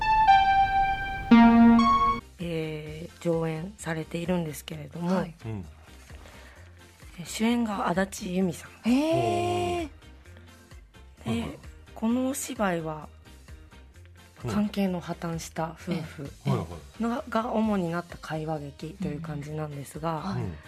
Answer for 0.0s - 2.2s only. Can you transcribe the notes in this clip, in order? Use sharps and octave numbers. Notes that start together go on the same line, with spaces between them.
A5
G5
A#3
C#6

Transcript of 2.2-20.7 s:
えー上演されているんですけれども、はい。うん。え主演が足立由美さん。へえでこのお芝居は関係の破綻した夫婦。がが主になった会話劇という感じなんですが、はい。